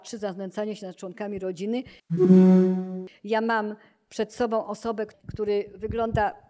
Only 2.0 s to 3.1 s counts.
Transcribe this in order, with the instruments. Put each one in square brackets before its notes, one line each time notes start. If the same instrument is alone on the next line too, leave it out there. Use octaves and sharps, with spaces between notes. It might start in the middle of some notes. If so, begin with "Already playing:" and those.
[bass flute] E3
F#4
F#3